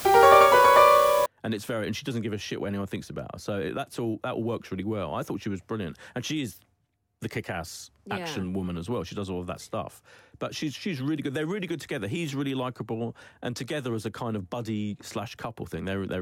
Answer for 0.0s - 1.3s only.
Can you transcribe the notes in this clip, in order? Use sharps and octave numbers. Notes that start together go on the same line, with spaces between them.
G4 G5
A#4 A#5
C#5 C#6
D5 D6
C#5 C#6
B4 B5
C#5 C#6
D5 D6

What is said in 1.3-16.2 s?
And it's very, and she doesn't give a shit what anyone thinks about her. So that's all. That all works really well. I thought she was brilliant, and she is the kick-ass Yeah. action woman as well. She does all of that stuff, but she's she's really good. They're really good together. He's really likable, and together as a kind of buddy slash couple thing, they're they're